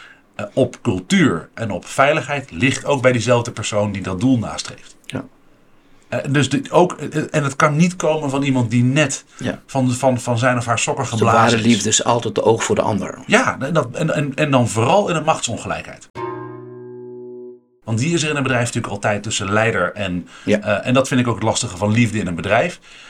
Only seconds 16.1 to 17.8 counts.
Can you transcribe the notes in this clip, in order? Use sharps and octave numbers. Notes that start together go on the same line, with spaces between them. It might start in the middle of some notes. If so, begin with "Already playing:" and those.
B2 D#4 F4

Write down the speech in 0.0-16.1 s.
eh, op cultuur en op veiligheid ligt ook bij diezelfde persoon die dat doel nastreeft. Eh, dus ook, eh, en het kan niet komen van iemand die net Ja. van, van, van zijn of haar sokken De geblazen ware is. liefde is altijd de oog voor de ander. Ja, en, dat, en, en, en dan vooral in een machtsongelijkheid.